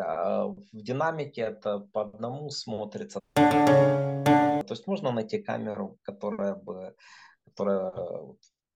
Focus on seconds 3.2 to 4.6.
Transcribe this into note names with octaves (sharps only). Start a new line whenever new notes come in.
D3
D3
C#3
D3